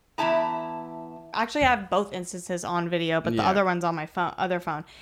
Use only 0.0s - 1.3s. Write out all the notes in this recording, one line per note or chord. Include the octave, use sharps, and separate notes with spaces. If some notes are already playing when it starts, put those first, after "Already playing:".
E2 C3 E4 A5 A#5